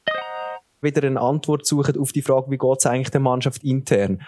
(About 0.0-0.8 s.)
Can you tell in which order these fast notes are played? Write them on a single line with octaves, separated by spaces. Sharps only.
D#5 D#6 C5 F#5 A#5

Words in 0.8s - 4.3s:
wieder eine Antwort suchen auf die Frage, wie geht es eigentlich der Mannschaft intern?